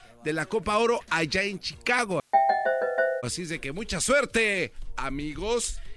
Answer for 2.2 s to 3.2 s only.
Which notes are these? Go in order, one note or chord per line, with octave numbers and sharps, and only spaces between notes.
E5 G5
D#5 F#5
C5 E5
B4 D#5
C5 E5